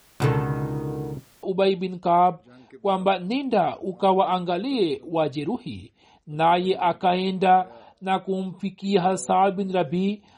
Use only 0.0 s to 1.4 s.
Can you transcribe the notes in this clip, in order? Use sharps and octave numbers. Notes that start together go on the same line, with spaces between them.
C#2 B2 D3 D#3 A4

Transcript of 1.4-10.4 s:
ubai bin kaab kwamba nenda ukawaangalie wajeruhi naye akaenda na kumfikia hasaa bin rabii